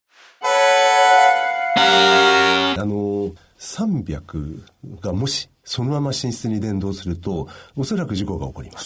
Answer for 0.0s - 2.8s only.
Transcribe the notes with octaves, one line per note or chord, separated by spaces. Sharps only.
A4 B4 C#5 F#5
F5
C#4 G4 A#4 F#5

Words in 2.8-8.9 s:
あの、300 がもしそのまま寝室に伝導すると、おそらく事故が起こります。